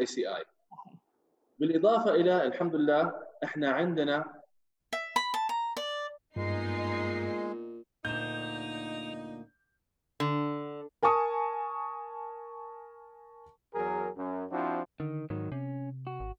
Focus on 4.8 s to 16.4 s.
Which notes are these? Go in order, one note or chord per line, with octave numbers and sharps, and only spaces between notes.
E5
B5
A5
A#5
D5
G2 A#2 G#3 B3 D#4 C7
D2 A#2 A#3 D#4 G6 E7
D3
A#4 G#5 A5 C#6 D#6
E2 F#3 G#4 A#4
F#2
F3 C4 D4 E4 F#4
D3 D#3
G#2 D#3 F#3
C3 C#4
F#4
G#1